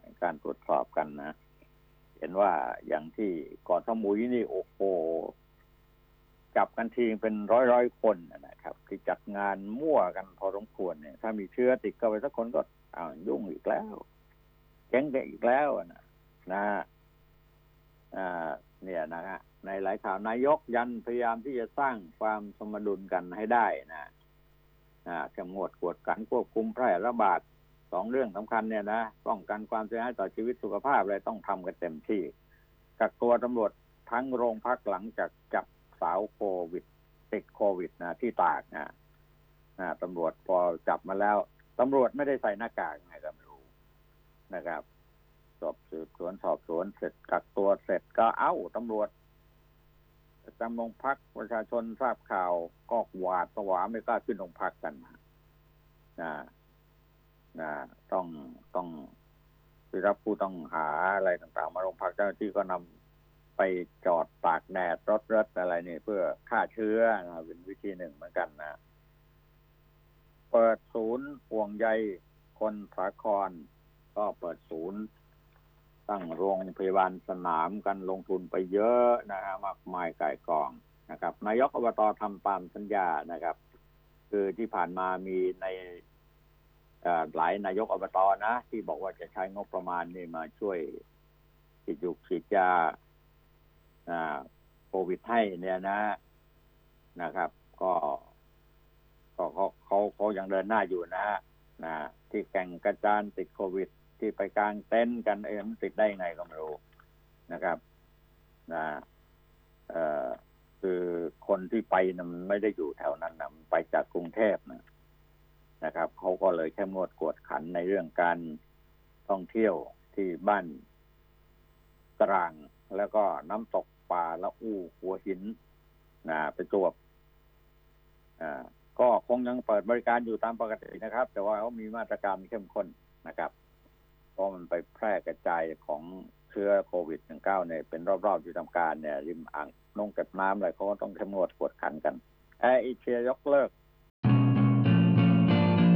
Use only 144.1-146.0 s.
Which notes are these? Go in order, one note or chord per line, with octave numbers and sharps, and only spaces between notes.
B2 G#3 C#4
B2 G#3 C#4
A#2 F3 A3 C#4
A#2 F3 A3 C#4
G#2 F3 A#3 D4
F3 A#3 D4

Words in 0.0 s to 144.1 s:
การตรวจสอบกันนะเห็นว่าอย่างที่กาะสมุยนี่โอ้โหจับกันทีเป็นร้อยร้อยคนนะครับ ที่จัดงานมั่วกันพอสมควรเนี่ย ถ้ามีเชื้อติดเข้าไปสักคนก็อ้าวยุ่งอีกแล้วแก๊งกันอีกแล้วนะนะอ่าเนี่ยนะฮะ ในหลายข่าวนายกยันพยายามที่จะสร้างความสมดุลกันให้ได้นะอ่าจำงวดกวดกันควบคุมแพร่ระบาดสองเรื่องสำคัญเนี่ยนะป้องกันความเสียหายต่อชีวิตสุขภาพอะไรต้องทำกันเต็มที่กักตัวตำรวจทั้งโรงพักหลังจากจับสาวโควิดติดโควิดนะที่ตากนะนะตำรวจพอจับมาแล้วตำรวจไม่ได้ใส่หน้ากากไงก็ไม่รู้นะครับสอบสืบสวนสอบสวนเสร็จกักตัวเสร็จก็เอ้าตำรวจจำโรงพักประชาชนทราบข่าวก็หวาดผวาไม่กล้าขึ้นโรงพักกันนะนะต้องต้องที่รับผู้ต้องหาอะไรต่างๆ มาโรงพักเจ้าหน้าที่ก็นำไปจอดตากแดดรถรถอะไรนี่เพื่อฆ่าเชื้อนะเป็นวิธีหนึ่งเหมือนกันนะเปิดศูนย์ห่วงใยคนสาครก็เปิดศูนย์ตั้งโรงพยาบาลสนามกันลงทุนไปเยอะนะฮะมากมายก่กองนะครับ นายกอบตทำตามสัญญานะครับคือที่ผ่านมามีในหลายนายกอบตนะ ที่บอกว่าจะใช้งบประมาณนี่มาช่วยฉีดยุกฉีดยาโควิดให้เนี่ยนะนะครับก็ก็เขาเขาเขายังเดินหน้าอยู่นะฮะนะที่แข่งกระจานติดโควิด ที่ไปกลางเต็นท์กันเองติดได้ไงก็ไม่รู้นะครับนะเอ่อคือคนที่ไปนะมันไม่ได้อยู่แถวนั้นนะไปจากกรุงเทพนะนะครับเขาก็เลยแค่มวดกวดขันในเรื่องการท่องเที่ยวที่บ้านตรางแล้วก็น้ำตกป่าละอู่หัวหินนะไปจวบอ่าก็คงยังเปิดบริการอยู่ตามปกตินะครับ แต่ว่าเขามีมาตรการเข้มข้นนะครับเพราะมันไปแพร่กระจายของ เชื้อโควิด -19 เนี่ยเป็นรอบๆอยู่ทำการเนี่ยริมอ่างนงเก็บน้ำอะไรเขาก็ต้องเข้มงวดกวดขันกัน แอร์เอเชียยกเลิก